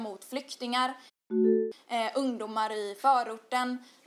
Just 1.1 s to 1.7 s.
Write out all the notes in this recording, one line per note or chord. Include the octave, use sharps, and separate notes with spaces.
A3 F#4
A4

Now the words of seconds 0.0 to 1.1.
mot flyktingar,